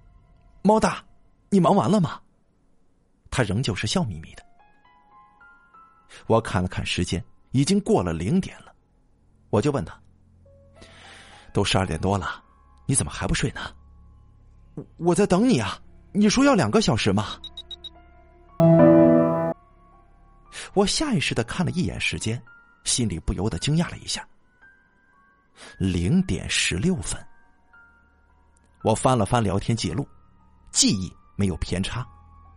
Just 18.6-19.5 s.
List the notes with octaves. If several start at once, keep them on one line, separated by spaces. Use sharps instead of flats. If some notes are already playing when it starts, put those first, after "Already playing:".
Already playing: E3 E5
B3 E4 D5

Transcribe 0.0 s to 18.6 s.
猫大，你忙完了吗？他仍旧是笑眯眯的。我看了看时间。已经过了零点了，我就问他：“都十二点多了，你怎么还不睡呢？”“我我在等你啊，你说要两个小时吗？”